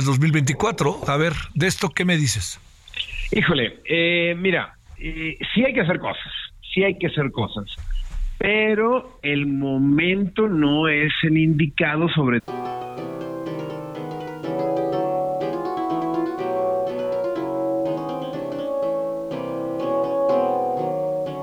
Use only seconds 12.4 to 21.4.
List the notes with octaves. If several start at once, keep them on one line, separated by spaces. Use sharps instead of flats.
B2 G#3 B3 G4
A4
D#5
C3 E3 A3 D5
C5
C3 D#3 G3 A4
A#4
A4
D#3 G#3 B3 B4
A#4
B4
A#4
C#3 E3 G3 B3 A4
G#4
G4
D3 F#3 A3 A4
E3 G#3 B3 G4
F4
F#4
E4
E3 A3 D#4
E4
F4
F#4
B2 F#3 A3 G4
B2 F#3 B3 A4
B4
A#4
F4
C#3 F#3 A#3 E4
D#3 G#3 B3 D#4
C#4
C4
C#4
C3 E3 A3 D4
D4
C#4
E3 A3
C3 E3 G3 A#3 C4
B2 G#3 B3 C#4
C#4
B2 G#3 B3 C4
D#3 F#3 A#3
D3 F#3 C#4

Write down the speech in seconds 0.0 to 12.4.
2024. A ver, de esto, ¿qué me dices? Híjole, eh, mira, eh, sí hay que hacer cosas, sí hay que hacer cosas, pero el momento no es el indicado, sobre